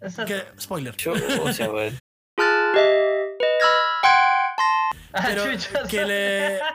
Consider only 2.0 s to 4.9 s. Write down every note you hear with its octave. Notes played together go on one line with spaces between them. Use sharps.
F4 G#4 A5 F6 F#6 A6
G4 D#5 E5
B4 D#5
B5 E6 F6 G#6 A#6
F#5 G5 C6 F#6 G#6 D7
A5 C6 A#6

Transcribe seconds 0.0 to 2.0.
que, spoiler. Chucha,